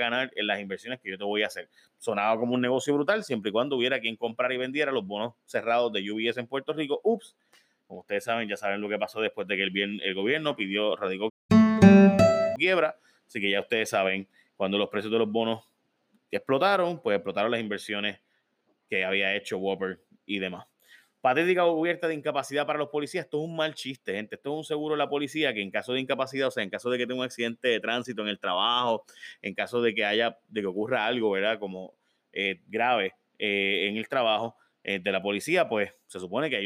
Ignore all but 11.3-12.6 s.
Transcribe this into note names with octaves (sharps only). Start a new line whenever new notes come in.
A3
G3
E5